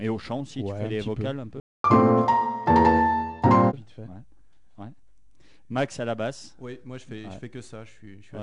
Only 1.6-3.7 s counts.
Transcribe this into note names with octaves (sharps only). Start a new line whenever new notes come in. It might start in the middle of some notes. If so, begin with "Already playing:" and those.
D6
A#2 A3 C4 C6
A#5
E2 E3 A#3 A5
A#5
A5
A#2 G3 C4 A#5
C6